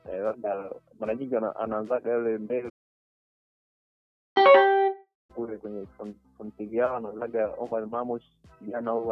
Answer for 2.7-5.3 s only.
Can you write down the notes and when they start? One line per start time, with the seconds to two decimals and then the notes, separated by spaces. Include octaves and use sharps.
4.37 G4
4.46 C#5
4.54 G4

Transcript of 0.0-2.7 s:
eh, labda mara nyingi anaanzaga yale mbele